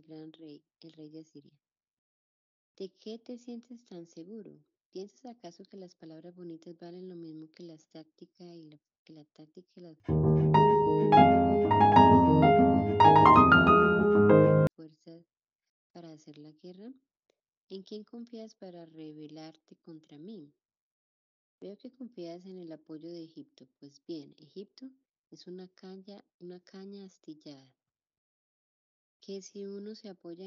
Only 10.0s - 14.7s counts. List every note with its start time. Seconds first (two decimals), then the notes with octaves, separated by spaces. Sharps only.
10.09 D#2
10.24 D#2
10.40 D#2
10.54 G#3 A#5
10.71 G#3
10.86 D#3
11.01 G#3
11.12 G#5
11.17 F2 F5
11.33 G#3
11.49 G#3
11.65 G#2
11.71 A#5
11.80 G#3 G#5
11.92 G#5
11.96 F2 A#5
12.11 F2
12.27 D#3
12.42 G#3 F5
12.59 F2
12.73 G#2
12.89 G#2
13.00 A#5
13.04 D#3 G#5
13.16 A#5
13.21 D#2 C6
13.36 F2 D#6
13.52 F3 F6
13.67 G#3 D#6
13.83 G#3
13.99 G#3
14.15 G#2
14.29 D#3 C5
14.46 D#3